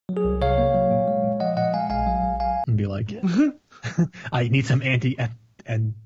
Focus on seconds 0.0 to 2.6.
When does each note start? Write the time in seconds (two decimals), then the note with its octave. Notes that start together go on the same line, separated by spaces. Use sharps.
0.09 F#3
0.17 G#4
0.25 C2
0.41 C3 C#5 F5
0.58 A#3
0.75 F#3
0.91 A#2
1.08 G#3
1.24 A#2
1.40 F3 D#5 F#5
1.57 A#2 D#5 F#5
1.74 G#3 F5 G#5
1.90 A#1 F5 G#5
2.07 F#3
2.23 A#1
2.40 F5 G#5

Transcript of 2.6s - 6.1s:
and be like, "I need some anti and